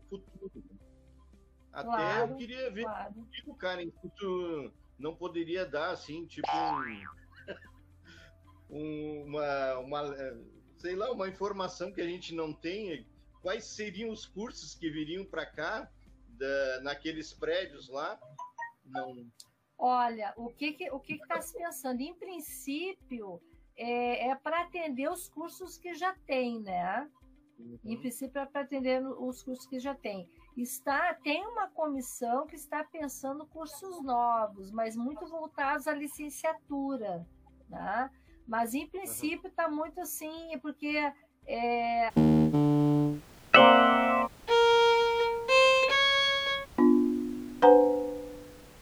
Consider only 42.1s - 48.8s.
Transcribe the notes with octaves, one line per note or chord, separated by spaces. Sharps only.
D#2
D3
A#3 C4 D5 E5 F#5 C6
A#4
C5
C#5
B3 D4 F4
D4 B4 C5 F#5 G#5 A#5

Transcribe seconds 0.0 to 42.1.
futuro. Até claro, eu queria ver claro. tipo, Karen, se tu não poderia dar assim, tipo um, uma, uma sei lá, uma informação que a gente não tem, quais seriam os cursos que viriam para cá, da, naqueles prédios lá? Não. Olha, o que que, o que está se pensando? Em princípio, é, é para atender os cursos que já tem, né? Uhum. Em princípio, é para atender os cursos que já tem. Está, tem uma comissão que está pensando cursos novos, mas muito voltados à licenciatura, né? Mas, em princípio, está muito assim, porque é,